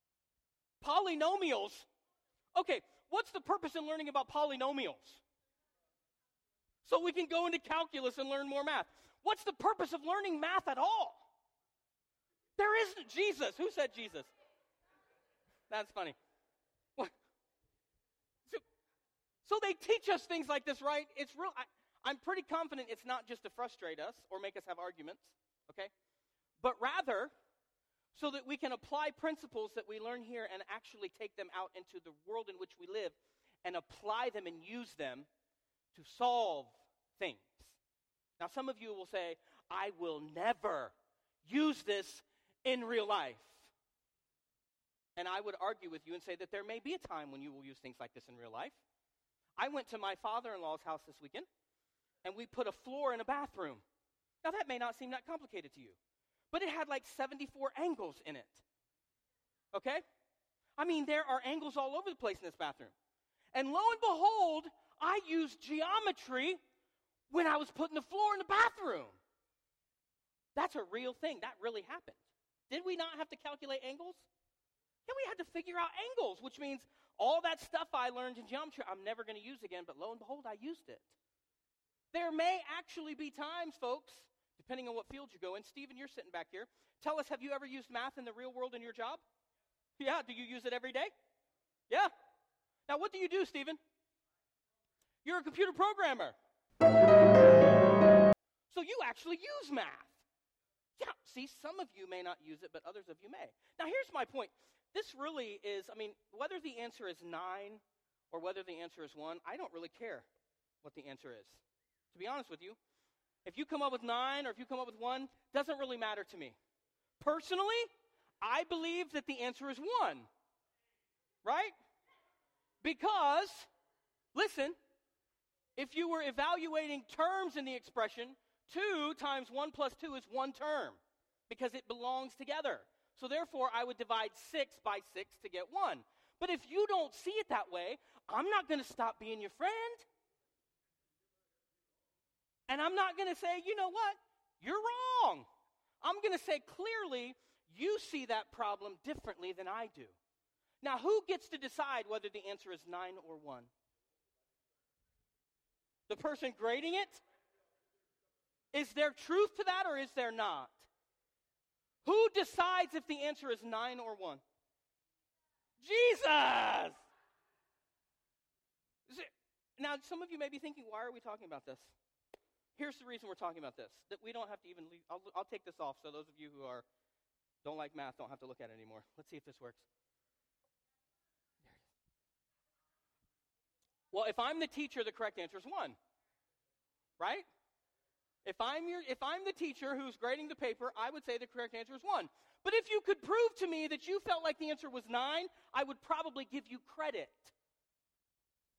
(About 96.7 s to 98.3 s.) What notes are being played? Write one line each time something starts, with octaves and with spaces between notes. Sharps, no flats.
A2 E5
G3
D#5
A2
C5
E3
A2 C#5
G3
A2 D#5